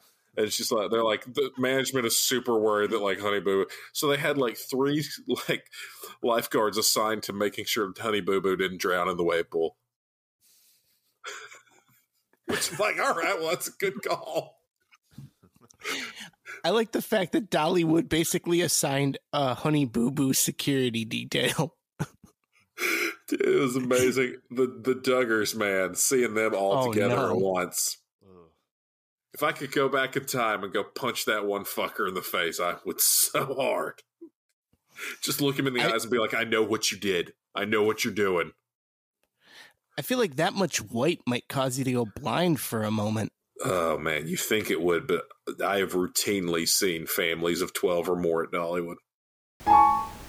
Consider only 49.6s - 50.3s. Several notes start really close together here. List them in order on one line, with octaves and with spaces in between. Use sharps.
G#5 A5 C#6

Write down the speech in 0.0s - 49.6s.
And it's just like they're like the management is super worried that like Honey Boo. Boo. So they had like three like lifeguards assigned to making sure Honey Boo Boo didn't drown in the wave pool. Which is like, all right, well, that's a good call. I like the fact that Dollywood basically assigned a Honey Boo Boo security detail. Dude, it was amazing. The the Duggars, man, seeing them all Oh, together no. at once. If I could go back in time and go punch that one fucker in the face, I would so hard. Just look him in the I- eyes and be like, I know what you did. I know what you're doing. I feel like that much white might cause you to go blind for a moment. Oh man, you think it would, but I have routinely seen families of 12 or more at Dollywood.